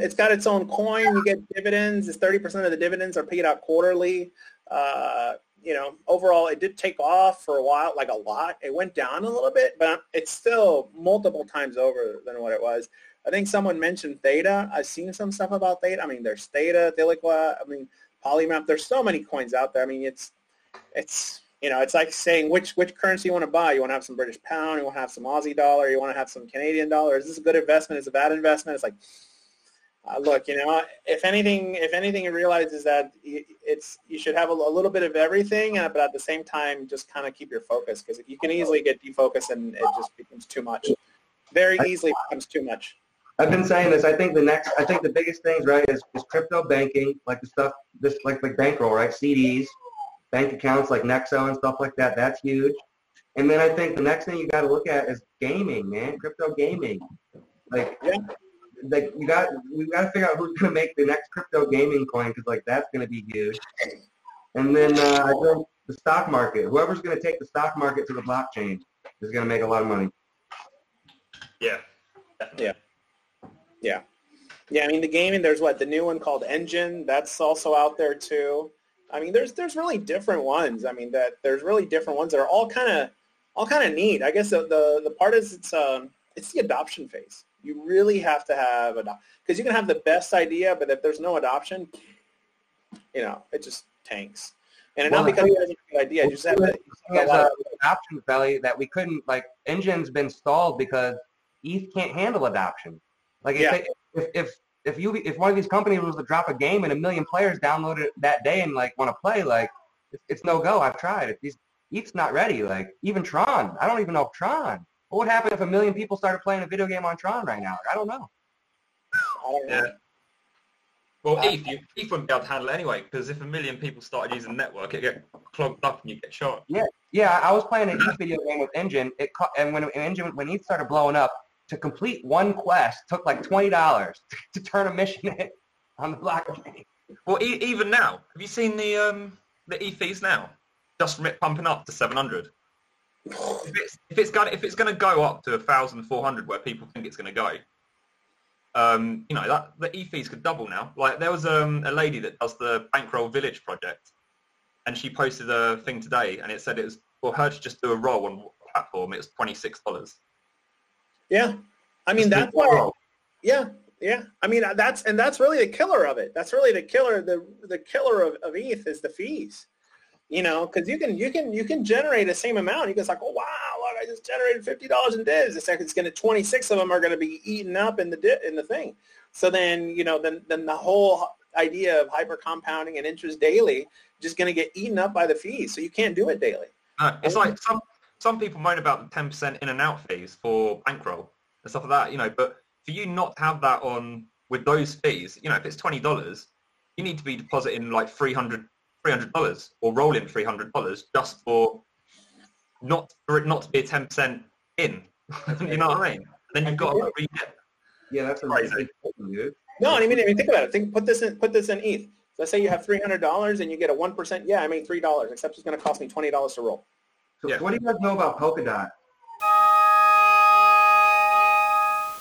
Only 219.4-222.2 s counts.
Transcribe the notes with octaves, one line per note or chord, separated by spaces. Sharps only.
D#5 G#5 D#6